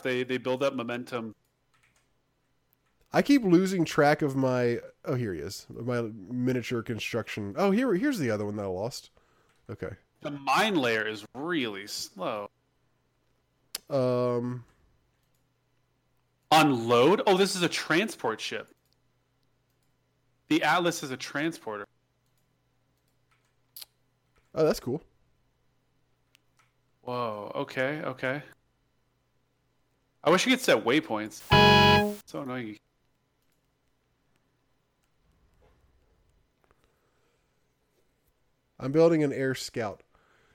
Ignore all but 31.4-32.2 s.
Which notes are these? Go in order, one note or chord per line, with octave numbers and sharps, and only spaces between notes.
F#1 G#3 D#4 B4 G#5